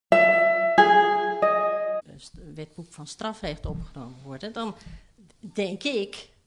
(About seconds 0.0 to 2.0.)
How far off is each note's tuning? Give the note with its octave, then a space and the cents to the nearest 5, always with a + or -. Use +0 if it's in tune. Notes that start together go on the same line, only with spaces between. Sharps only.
E5 +20
G#4 -5
D#5 +0